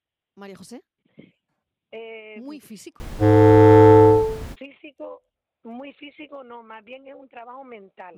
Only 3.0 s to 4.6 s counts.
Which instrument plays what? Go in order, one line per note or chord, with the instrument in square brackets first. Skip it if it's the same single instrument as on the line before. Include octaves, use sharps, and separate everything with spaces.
[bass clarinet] G#2 [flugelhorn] A4